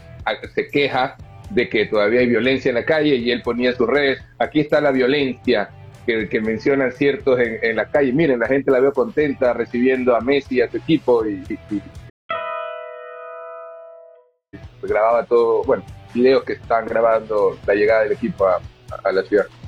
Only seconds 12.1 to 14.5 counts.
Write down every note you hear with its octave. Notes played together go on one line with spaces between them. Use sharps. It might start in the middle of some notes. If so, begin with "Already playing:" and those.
B4 D#5 E5